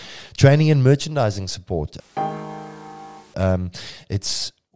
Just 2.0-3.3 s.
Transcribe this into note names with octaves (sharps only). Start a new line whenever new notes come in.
D2 D#3 G#3 G5